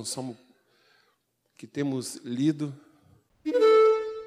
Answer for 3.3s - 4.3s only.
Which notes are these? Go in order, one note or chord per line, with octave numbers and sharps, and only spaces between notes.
D#4
B4
A4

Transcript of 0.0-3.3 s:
salmo que temos lido